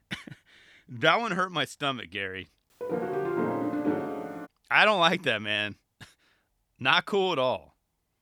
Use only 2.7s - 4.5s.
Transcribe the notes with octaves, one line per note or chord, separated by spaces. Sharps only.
B4
D3 F3 A#3 A#4
F#4
G4
F4
A#2 F3 A3 C4 D#4
C#4
D4
D4
G#2 F3 A3 C#4 D4 F#4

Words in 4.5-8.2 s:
I don't like that, man. Not cool at all.